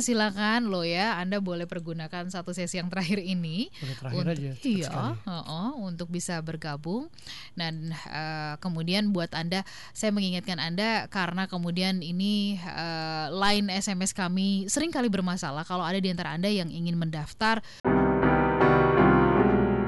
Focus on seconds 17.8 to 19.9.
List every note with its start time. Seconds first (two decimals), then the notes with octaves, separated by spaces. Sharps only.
17.85 C2 C3 D#3 G3 B3
18.22 C2 C3 D#3 G3 B3 G4
18.60 C2 C3 D#3 G3 B3 F#4
18.97 C2 C3 D#3 G3 B3 F4
19.35 C2 B2 G#3 G4